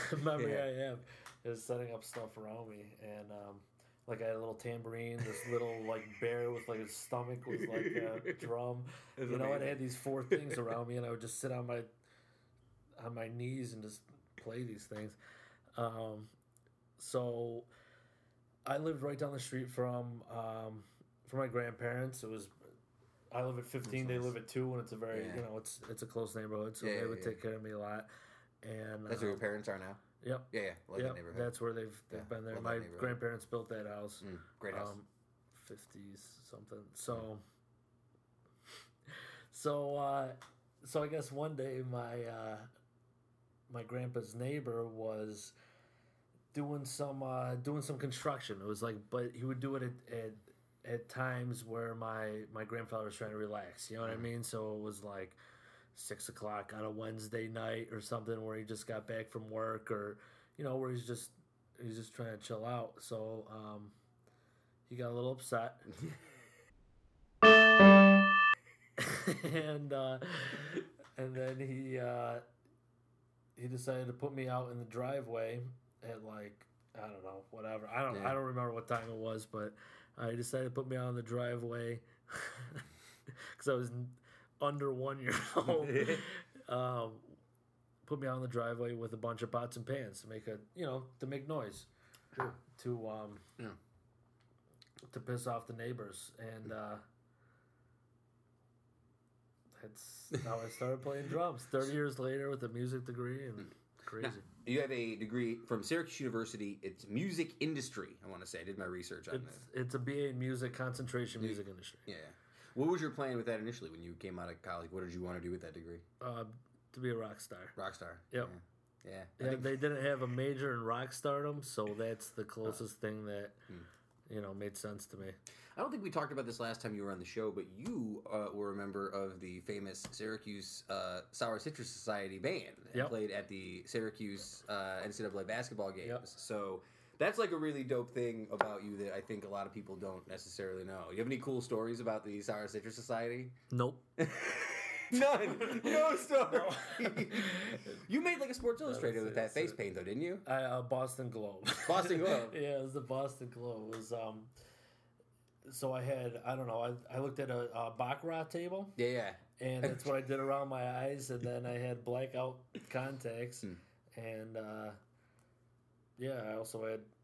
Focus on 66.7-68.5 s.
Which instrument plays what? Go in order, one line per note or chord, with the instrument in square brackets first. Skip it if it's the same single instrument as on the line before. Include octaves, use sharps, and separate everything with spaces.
[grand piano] A3 [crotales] D6 A6 E7 G7
[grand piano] G3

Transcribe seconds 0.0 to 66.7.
memory Yeah. I have is setting up stuff around me and um, like I had a little tambourine, this little like bear with like his stomach was like a drum. That's you know, I had these four things around me, and I would just sit on my on my knees and just play these things. Um, so I lived right down the street from um, from my grandparents. It was I live at fifteen, they nice. live at two, and it's a very Yeah. you know it's it's a close neighborhood, so Yeah, they would take care of me a lot. And That's where your um, parents are now. yep, Yeah, yeah. Love that neighborhood. that's where they've they've been there. My grandparents built that house Mm, great house. um, 50s something. So, so, uh, so I guess one day my uh, my grandpa's neighbor was doing some uh, doing some construction. It was like, but he would do it at, at at times where my my grandfather was trying to relax. You know what I mean? So it was like six o'clock on a Wednesday night or something where he just got back from work or you know where he's just he's just trying to chill out. So um, he got a little upset,